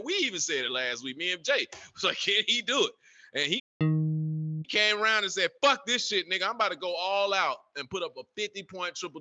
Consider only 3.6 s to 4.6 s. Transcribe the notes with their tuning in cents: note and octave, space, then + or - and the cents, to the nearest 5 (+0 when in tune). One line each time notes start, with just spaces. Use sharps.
D#3 +5